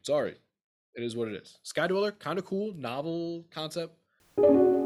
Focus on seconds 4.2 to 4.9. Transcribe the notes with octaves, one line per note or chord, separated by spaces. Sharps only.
G#4
D5
C#4
F#4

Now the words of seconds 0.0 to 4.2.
Sorry. It is what it is. Sky Dweller, kind of cool, novel concept,